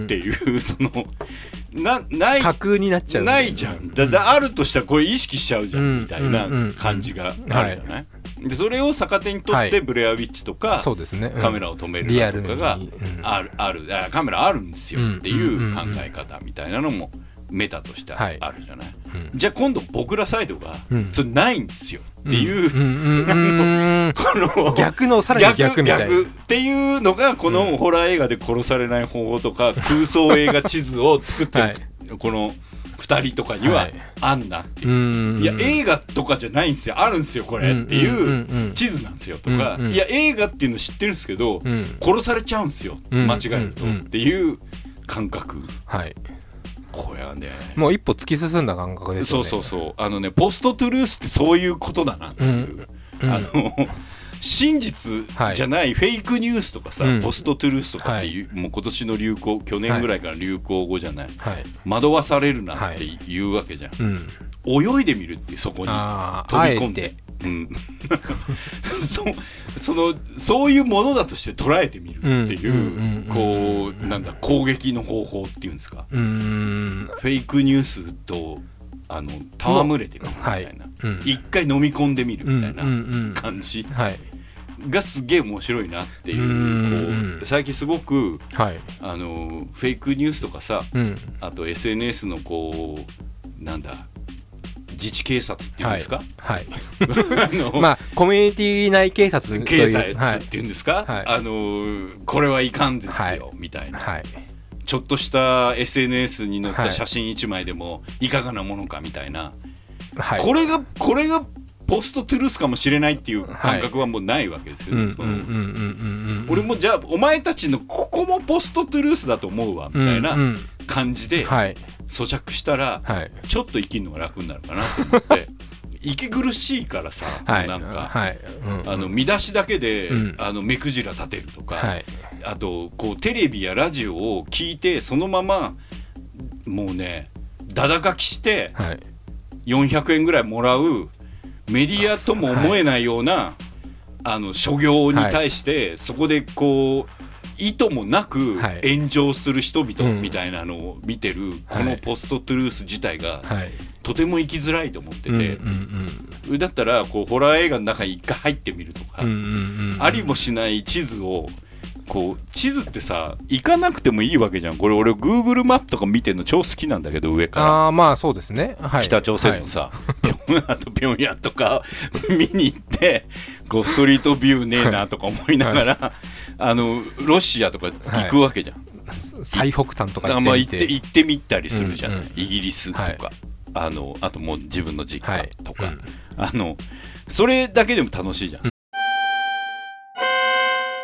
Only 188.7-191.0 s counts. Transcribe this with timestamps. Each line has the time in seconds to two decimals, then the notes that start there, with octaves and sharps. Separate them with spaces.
188.95 G5
190.17 C5 F#5